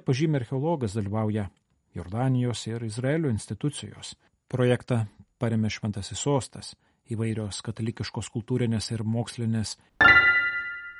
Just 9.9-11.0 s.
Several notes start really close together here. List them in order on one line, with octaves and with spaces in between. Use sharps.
A6 F6 B6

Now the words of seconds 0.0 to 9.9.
pažymė archeologas dalyvauja Jordanijos ir Izraelio institucijos. Projektą paremė Šventasis Sostas– įvairios katalikiškos kultūrinės ir mokslinės